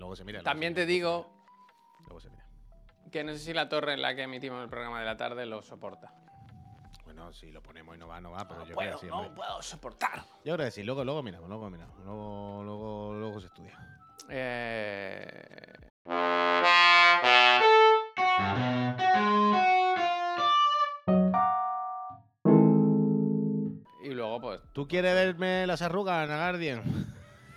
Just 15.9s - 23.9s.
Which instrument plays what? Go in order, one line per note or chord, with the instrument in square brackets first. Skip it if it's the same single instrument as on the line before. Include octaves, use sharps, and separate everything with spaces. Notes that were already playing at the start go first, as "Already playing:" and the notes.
[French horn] F2
F3
B2
A4
[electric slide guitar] F#4
G2
B2
F#4
G#3
F#4
F4
D5
[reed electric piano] F2 F#3 C#5 D#5
F5 F#5 A#5 D6
D#3 E3 G#3 C4 G#4 A4